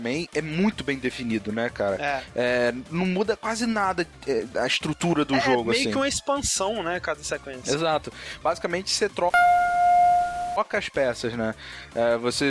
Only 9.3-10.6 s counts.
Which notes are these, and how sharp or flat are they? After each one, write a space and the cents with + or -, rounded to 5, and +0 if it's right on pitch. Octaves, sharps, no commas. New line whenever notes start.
F5 +25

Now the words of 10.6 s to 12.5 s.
as peças, né? É, você